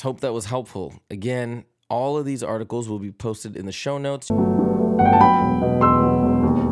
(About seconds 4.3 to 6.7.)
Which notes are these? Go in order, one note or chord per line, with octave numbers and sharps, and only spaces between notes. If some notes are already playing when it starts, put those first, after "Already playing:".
Already playing: G1 A3
F#3
G2
A3
G1 F#5
G5
A5
F#3 G5 B5
E1
B2
E2 C6 E6
F#3
E1
D#2